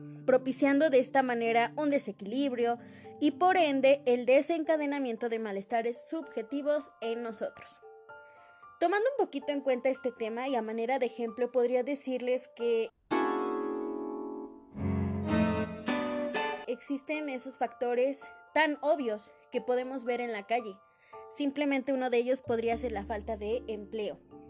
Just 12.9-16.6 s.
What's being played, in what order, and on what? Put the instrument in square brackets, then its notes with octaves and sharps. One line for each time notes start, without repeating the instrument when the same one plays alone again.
[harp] A#3 C#4 D4 E4 F#4 G#4
[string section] C#2 F#2
F2 A2 A3 D#4
[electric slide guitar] B3 D4 F#4 D5
G#4 A4 D5 F#5 A5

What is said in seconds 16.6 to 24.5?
existen esos factores tan obvios que podemos ver en la calle, Simplemente uno de ellos podría ser la falta de empleo.